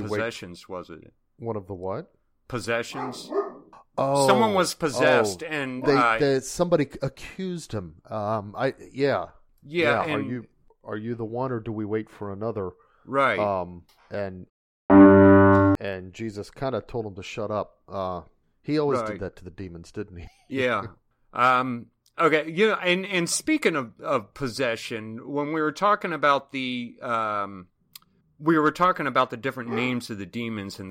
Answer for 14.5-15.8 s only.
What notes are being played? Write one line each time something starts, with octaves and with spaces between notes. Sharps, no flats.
G2